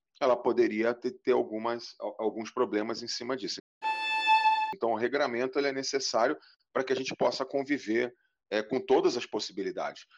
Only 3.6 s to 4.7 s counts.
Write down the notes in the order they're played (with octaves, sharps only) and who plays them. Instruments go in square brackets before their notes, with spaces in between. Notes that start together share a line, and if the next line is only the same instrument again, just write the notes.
[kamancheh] A5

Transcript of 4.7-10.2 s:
Então, o regramento ele é necessário para que a gente possa conviver é, com todas as possibilidades.